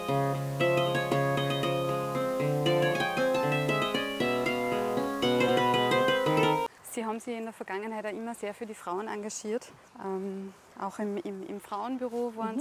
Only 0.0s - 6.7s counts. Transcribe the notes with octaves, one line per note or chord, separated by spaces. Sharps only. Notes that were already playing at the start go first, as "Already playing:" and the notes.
Already playing: F3 G#3 D#5
C#3
C#3
F3 E5
D#5
G#3
C#5
C#3 C#5
C#3 D#5
D#5
F3 D#5
G#3
C4
D3
F3 D5
C#5
G#3 G#5
G5
C4 G#5
A5
D3
E5
G#3 E5
D#5
C#4 D5
B2 E5
B2 F5
G#3
C#4
B2 F#5
C5
B2
B4
G#3 B4
C5
C4
B4
D#3 B4
A4
A#4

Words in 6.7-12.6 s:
Sie haben sich in der Vergangenheit auch immer sehr für die Frauen engagiert. Ähm, auch im, im, im, Frauenbüro waren mhm.